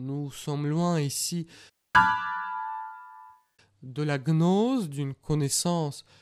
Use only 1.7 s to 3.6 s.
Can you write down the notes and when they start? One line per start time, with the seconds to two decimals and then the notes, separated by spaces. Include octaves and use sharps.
1.95 A5 B5 D6 F6 F#6 G#6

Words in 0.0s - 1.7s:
Nous sommes loin ici